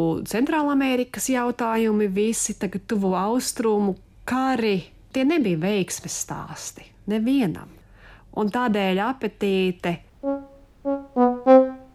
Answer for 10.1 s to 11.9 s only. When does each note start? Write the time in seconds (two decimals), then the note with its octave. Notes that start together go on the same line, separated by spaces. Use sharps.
10.24 C#4
10.85 C#4
11.17 B3
11.47 C4